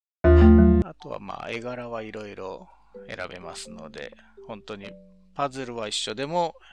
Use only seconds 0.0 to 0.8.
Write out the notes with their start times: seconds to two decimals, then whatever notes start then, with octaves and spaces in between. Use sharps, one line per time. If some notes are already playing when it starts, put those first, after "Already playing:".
0.24 D#2 F3
0.41 A3
0.58 F#3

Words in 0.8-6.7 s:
あとはまあ絵柄はいろいろ選べますので、本当にパズルは一緒でも